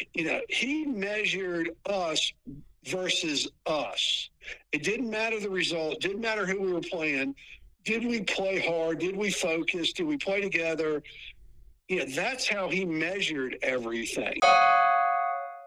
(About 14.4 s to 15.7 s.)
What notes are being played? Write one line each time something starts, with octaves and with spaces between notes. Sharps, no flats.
C#5 F5 F#5 D#6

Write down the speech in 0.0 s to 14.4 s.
you know, he measured us versus us. It didn't matter the result, didn't matter who we were playing. Did we play hard? Did we focus? Did we play together? Yeah, that's how he measured everything.